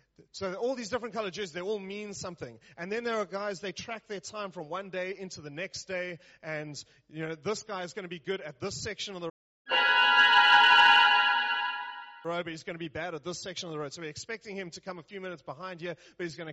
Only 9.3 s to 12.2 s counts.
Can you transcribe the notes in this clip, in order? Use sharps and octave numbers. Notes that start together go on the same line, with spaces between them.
G#5 A#5 B5 F6 F#6 G#6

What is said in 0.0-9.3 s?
So all these different colored jerseys, they all mean something. And then there are guys, they track their time from one day into the next day. And, you know, this guy is going to be good at this section of the